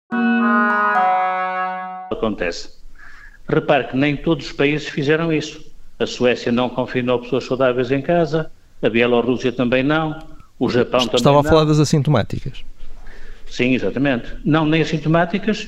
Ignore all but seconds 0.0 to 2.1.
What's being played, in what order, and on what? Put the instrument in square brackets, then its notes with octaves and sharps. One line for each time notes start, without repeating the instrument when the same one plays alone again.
[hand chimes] A#3 [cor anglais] F#4
[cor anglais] G#3
[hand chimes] B5
[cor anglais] F#3 [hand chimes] F#5